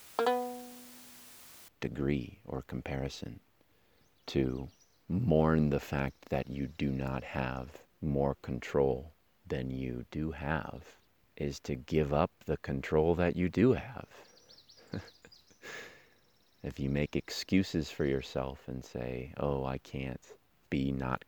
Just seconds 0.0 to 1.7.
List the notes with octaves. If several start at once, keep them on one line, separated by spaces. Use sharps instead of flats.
A#3
B3